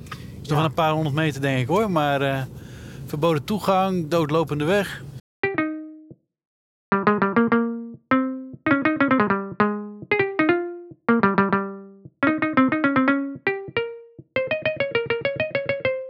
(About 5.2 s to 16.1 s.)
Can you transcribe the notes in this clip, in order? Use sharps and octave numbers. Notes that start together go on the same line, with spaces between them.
G4
D#4
G3
G#3
G3
A#3
A#3
C4
D#4
C#4
D#4
C#4
C4
G#3
G3
G#3
G#4
G4
D#4
F4
A#3
G3
G3
G3
C#4
D#4
D#4
C4
D#4
C#4
C4
C#4
G4
A#4
C5
D#5
D#5
C#5
A#4
A#4
C#5
D#5
C#5
C#5
C5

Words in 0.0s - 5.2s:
Dat is nog wel een paar honderd meter denk ik hoor. Maar uh, verboden toegang, doodlopende weg.